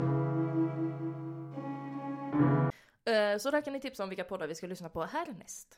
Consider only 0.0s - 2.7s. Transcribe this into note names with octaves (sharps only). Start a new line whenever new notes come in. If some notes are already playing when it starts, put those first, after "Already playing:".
Already playing: C#3 E3 E4
C#4
C#4
D3
C#3 E3 B3